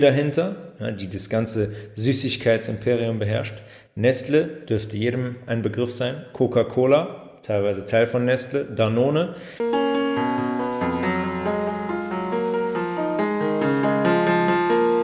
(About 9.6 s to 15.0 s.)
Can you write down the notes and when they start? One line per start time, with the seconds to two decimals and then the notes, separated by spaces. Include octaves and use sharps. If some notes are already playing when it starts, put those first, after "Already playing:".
Already playing: A#3
9.73 C#4
9.95 C#4
10.16 B2
10.38 B2
10.59 B3
10.81 F2
11.03 F#3
11.24 F#3
11.46 G#3
11.67 G#3
11.89 F4
12.11 F#3
12.32 A#3
12.54 A#4
12.75 F3
12.97 D#4
13.19 G#3
13.41 D#3
13.61 C#3
13.83 G#3
14.05 F3
14.27 F3
14.48 F3
14.70 A#3